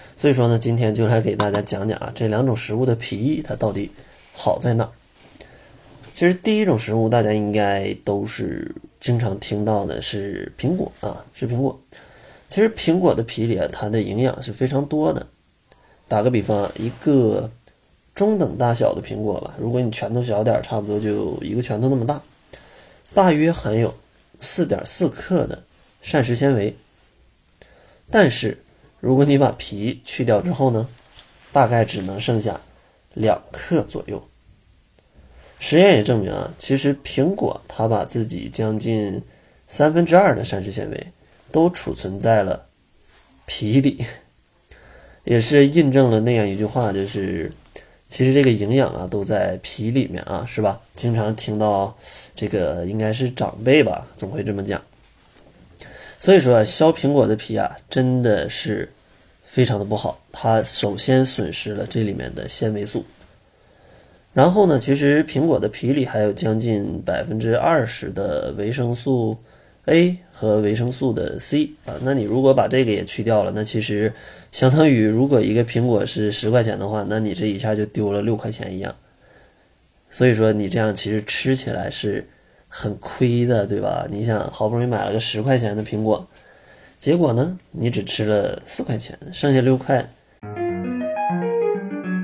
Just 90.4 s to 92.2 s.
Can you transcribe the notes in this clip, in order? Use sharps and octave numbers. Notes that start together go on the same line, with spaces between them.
G#2
F4
F#2
B3
D#5
G#5
F3
A#4
G#4
G3
D4
F#3